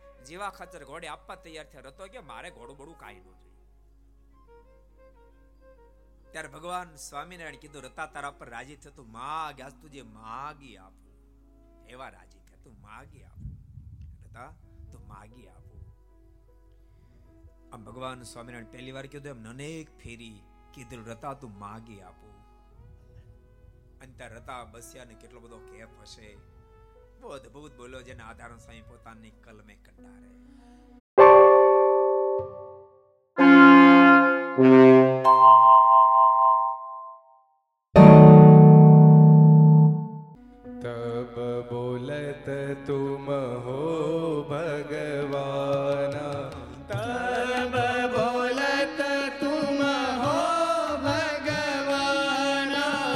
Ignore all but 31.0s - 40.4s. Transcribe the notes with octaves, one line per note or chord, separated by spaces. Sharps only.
G4 C5 D5 A5 C#6 D6
F3 C#4 F4
C3
E5 G5 A#5 C6
D#3 F#3 A3 D5 D#5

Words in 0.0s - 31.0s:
જેવા ખચર ઘોડી આપવા તૈયાર થયા. રતો કે મારે ઘોડું બડું કાંઈ ન જોઈએ. ત્યારે ભગવાન સ્વામિનારાયણ કીધું, રતા, તારા પર રાજી થતું માગ, આજ તું જે માગી આપું. એવા રાજી થયા, તું માગી આપું. રતા, તું માગી આપું. આમ ભગવાન સ્વામિનારાયણ પહેલી વાર કીધું, એમ અનેક ફેરી કીધું, રતા, તું માગી આપું. અને ત્યાં રતા બસ્યા ને કેટલો બધો કેફ હશે. બહુ અદભુત બોલ્યો, જેના આધારણ સ્વામી પોતાની કલમે કંડારે